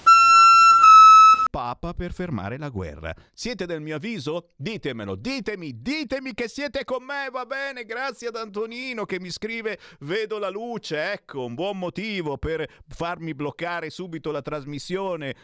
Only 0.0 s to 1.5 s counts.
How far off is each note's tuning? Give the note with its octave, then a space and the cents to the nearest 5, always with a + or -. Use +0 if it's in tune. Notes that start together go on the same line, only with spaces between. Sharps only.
E6 +40
E6 -25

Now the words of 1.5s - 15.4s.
Papa per fermare la guerra. Siete del mio avviso? Ditemelo, ditemi, ditemi che siete con me, va bene, grazie ad Antonino che mi scrive, vedo la luce, ecco, un buon motivo per farmi bloccare subito la trasmissione.